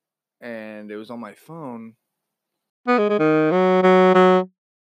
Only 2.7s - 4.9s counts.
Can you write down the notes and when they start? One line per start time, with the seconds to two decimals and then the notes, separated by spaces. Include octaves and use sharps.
2.88 B3
2.98 G#3
3.09 G#3
3.19 D#3
3.51 F#3
3.83 F#3
4.15 F#3